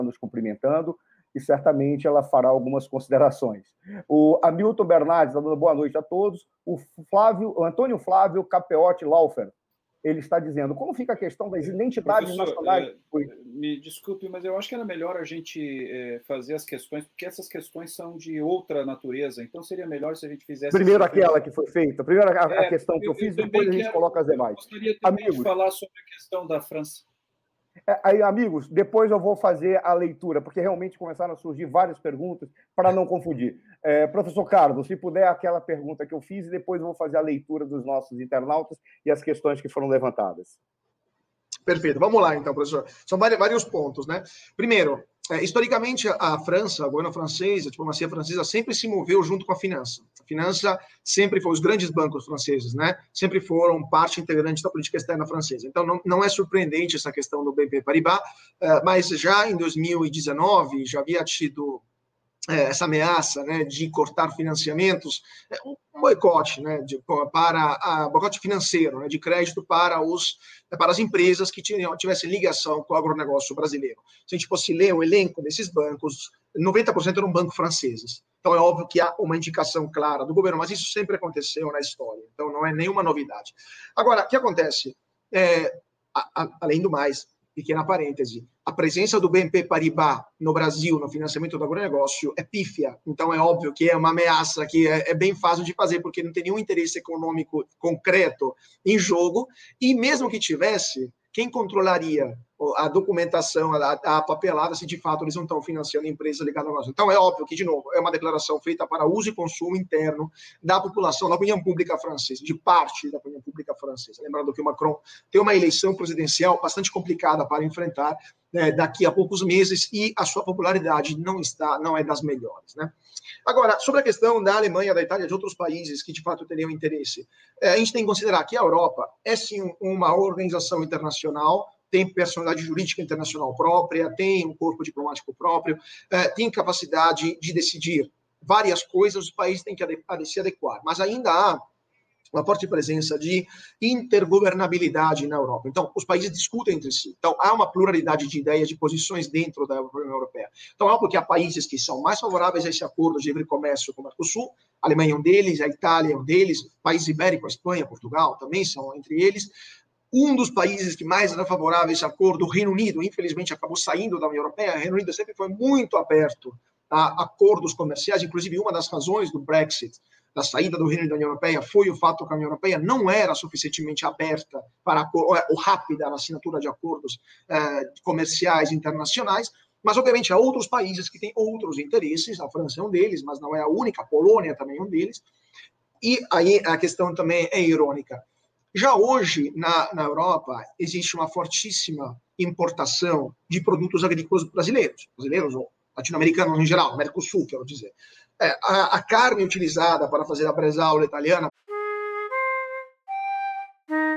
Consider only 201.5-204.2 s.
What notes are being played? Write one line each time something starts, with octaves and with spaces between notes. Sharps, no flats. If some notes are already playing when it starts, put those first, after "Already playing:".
G#4
C5
G5
D#4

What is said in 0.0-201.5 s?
nos cumprimentando, e certamente ela fará algumas considerações. O Hamilton Bernardes está dando boa noite a todos. O Flávio, o Antônio Flávio Capeotti Laufer ele está dizendo. Como fica a questão das identidades Professor, nacionais? É, me desculpe, mas eu acho que era melhor a gente é, fazer as questões, porque essas questões são de outra natureza, então seria melhor se a gente fizesse. Primeiro aquela que foi feita, primeiro a, é, questão que eu, eu fiz, depois a gente quero, coloca as demais. Gostaria também Amigos, de falar sobre a questão da França. É, aí, amigos, depois eu vou fazer a leitura, porque realmente começaram a surgir várias perguntas para não confundir. É, professor Carlos, se puder, aquela pergunta que eu fiz, e depois eu vou fazer a leitura dos nossos internautas e as questões que foram levantadas. Perfeito, vamos lá então, professor. São vários pontos, né? Primeiro, é, historicamente, a França, a governo francês, a diplomacia francesa sempre se moveu junto com a finança. A finança sempre foi, os grandes bancos franceses, né? Sempre foram parte integrante da política externa francesa. Então, não, não é surpreendente essa questão do BNP Paribas, é, mas já em 2019 já havia tido essa ameaça né, de cortar financiamentos, é um boicote, né, de, para a boicote financeiro, né, de crédito para os para as empresas que tivessem ligação com o agronegócio brasileiro. Se a gente fosse ler o elenco desses bancos, 90% eram bancos franceses. Então é óbvio que há uma indicação clara do governo, mas isso sempre aconteceu na história. Então não é nenhuma novidade. Agora, o que acontece? É, a, a, além do mais, pequena parêntese, a presença do BNP Paribas no Brasil, no financiamento do agronegócio, é pífia. Então, é óbvio que é uma ameaça que é, é, bem fácil de fazer, porque não tem nenhum interesse econômico concreto em jogo. E mesmo que tivesse, quem controlaria a documentação, a, a, papelada, se de fato eles não estão financiando empresas ligadas ao negócio. Então, é óbvio que, de novo, é uma declaração feita para uso e consumo interno da população, da opinião pública francesa, de parte da opinião pública francesa. Lembrando que o Macron tem uma eleição presidencial bastante complicada para enfrentar né, daqui a poucos meses e a sua popularidade não está, não é das melhores, né? Agora, sobre a questão da Alemanha, da Itália, de outros países que de fato teriam interesse, é, a gente tem que considerar que a Europa é sim uma organização internacional, tem personalidade jurídica internacional própria, tem um corpo diplomático próprio, é, tem capacidade de decidir várias coisas, os países têm que se adequar, mas ainda há uma forte presença de intergovernabilidade na Europa. Então, os países discutem entre si. Então, há uma pluralidade de ideias, de posições dentro da União Europeia. Então, é óbvio que há países que são mais favoráveis a esse acordo de livre comércio com o Mercosul, a Alemanha é um deles, a Itália é um deles, países ibéricos, a Espanha, Portugal também são entre eles. Um dos países que mais era favorável a esse acordo, o Reino Unido, infelizmente acabou saindo da União Europeia. O Reino Unido sempre foi muito aberto a acordos comerciais, inclusive uma das razões do Brexit da saída do Reino da União Europeia foi o fato que a União Europeia não era suficientemente aberta para ou rápida na assinatura de acordos eh, comerciais internacionais, mas obviamente há outros países que têm outros interesses, a França é um deles, mas não é a única, a Polônia também é um deles, e aí a questão também é irônica. Já hoje, na, na Europa, existe uma fortíssima importação de produtos agrícolas brasileiros, brasileiros ou latino-americanos em geral, Mercosul, quero dizer. É, a, a, carne utilizada para fazer a bresaola italiana,